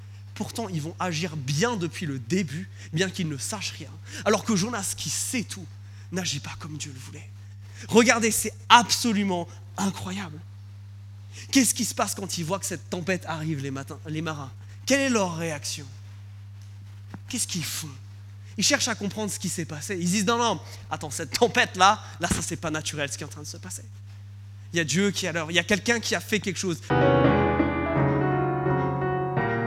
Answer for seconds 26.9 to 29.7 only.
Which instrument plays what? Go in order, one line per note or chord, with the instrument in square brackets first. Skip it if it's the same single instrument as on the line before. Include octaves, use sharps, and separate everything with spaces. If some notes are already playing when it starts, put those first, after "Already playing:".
Already playing: [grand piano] E2 C3 D#3 G3 A#3 B3
C#4
E2 B2 G#3 D4
D4
E4
C#2 C#3 F#3 A3 D#4
F#4
F4
F2 C#3 F#3 F#4
F#4
A#2 G3 A#3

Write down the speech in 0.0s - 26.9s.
Pourtant, ils vont agir bien depuis le début, bien qu'ils ne sachent rien. Alors que Jonas, qui sait tout, n'agit pas comme Dieu le voulait. Regardez, c'est absolument incroyable. Qu'est-ce qui se passe quand ils voient que cette tempête arrive, les, matins, les marins? Quelle est leur réaction? Qu'est-ce qu'ils font? Ils cherchent à comprendre ce qui s'est passé. Ils disent non, non, attends, cette tempête-là, là, ça, c'est pas naturel ce qui est en train de se passer. Il y a Dieu qui alors, il y a quelqu'un qui a fait quelque chose